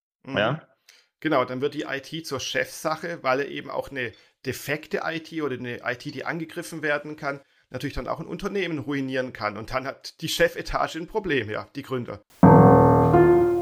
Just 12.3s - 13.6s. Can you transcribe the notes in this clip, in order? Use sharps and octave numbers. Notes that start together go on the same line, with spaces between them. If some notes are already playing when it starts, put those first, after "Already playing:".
D#1
F4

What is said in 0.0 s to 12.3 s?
Mhm. Ja? Genau, dann wird die IT zur Chefsache, weil er eben auch eine defekte IT oder eine IT, die angegriffen werden kann, natürlich dann auch ein Unternehmen ruinieren kann. Und dann hat die Chefetage ein Problem, ja, die Gründer.